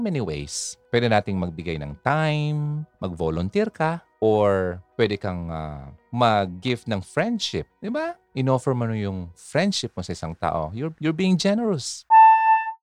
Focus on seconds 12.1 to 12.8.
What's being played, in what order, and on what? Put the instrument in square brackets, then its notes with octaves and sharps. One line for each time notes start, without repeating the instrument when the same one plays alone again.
[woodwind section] A5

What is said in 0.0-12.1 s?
many ways. Pwede nating magbigay ng time, mag-volunteer ka, or pwede kang uh, mag-gift ng friendship. Di ba? In-offer mo yung friendship mo sa isang tao. You're, you're being generous.